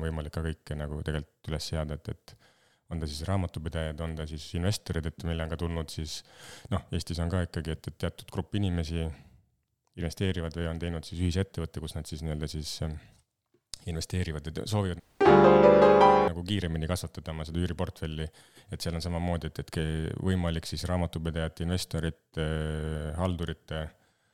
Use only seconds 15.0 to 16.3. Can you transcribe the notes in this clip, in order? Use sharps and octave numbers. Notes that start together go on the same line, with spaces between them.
G4
D2 D3 G3 F4 G#4
G#4 C5
B4 D5
G#4 C5
G5 B5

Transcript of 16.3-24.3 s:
nagu kiiremini kasvatada oma seda üüriportfelli. et seal on samamoodi, et, et võimalik siis raamatupidajate, investorite, haldurite